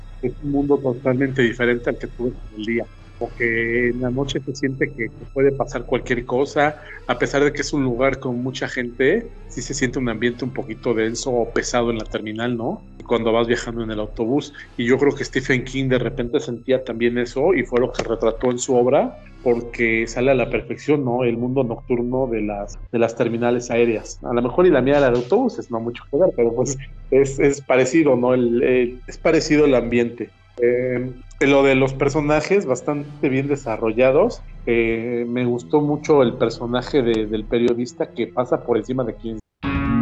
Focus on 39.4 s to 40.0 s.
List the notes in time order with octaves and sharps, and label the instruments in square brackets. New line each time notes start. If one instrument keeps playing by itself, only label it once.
[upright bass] F#2 [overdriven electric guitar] C#3
[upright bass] F#2
A#2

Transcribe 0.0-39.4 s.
es un mundo totalmente diferente al que tú ves en el día. Porque en la noche se siente que, puede pasar cualquier cosa, a pesar de que es un lugar con mucha gente, sí se siente un ambiente un poquito denso o pesado en la terminal, ¿no? Cuando vas viajando en el autobús. Y yo creo que Stephen King de repente sentía también eso y fue lo que retrató en su obra, porque sale a la perfección, ¿no? El mundo nocturno de las, de las terminales aéreas. A lo mejor y la mía la de autobuses, no mucho que ver, pero pues es, es parecido, ¿no? El- es parecido el ambiente. Eh, lo de los personajes bastante bien desarrollados. Eh, me gustó mucho el personaje de- del periodista que pasa por encima de quien